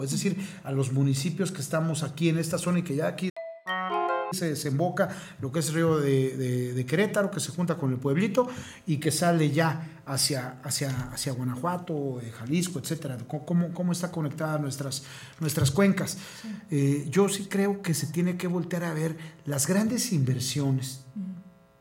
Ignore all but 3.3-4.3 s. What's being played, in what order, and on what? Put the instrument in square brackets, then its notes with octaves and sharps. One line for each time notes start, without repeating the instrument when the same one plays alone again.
[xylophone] E5
[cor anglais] F#3 [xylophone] A#6 G7
[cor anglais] F4 [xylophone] G#4 F#5 G#5
[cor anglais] C5 [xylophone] E5 G#5 F6